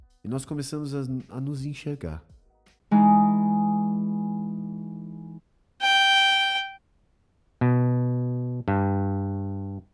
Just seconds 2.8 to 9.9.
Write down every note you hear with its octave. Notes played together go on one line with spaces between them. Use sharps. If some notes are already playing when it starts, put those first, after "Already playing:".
E3 G#3 D#4
G5
B2
G2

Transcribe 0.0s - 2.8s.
e nós começamos a, a nos enxergar.